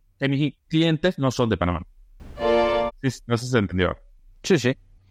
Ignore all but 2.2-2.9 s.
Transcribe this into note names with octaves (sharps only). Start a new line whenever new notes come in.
A#3 F4 A4 D5